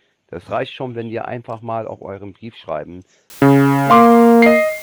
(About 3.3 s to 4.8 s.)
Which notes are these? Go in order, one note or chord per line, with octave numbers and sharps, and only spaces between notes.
C#3
A#3 F5 C6 D6
D#5 C7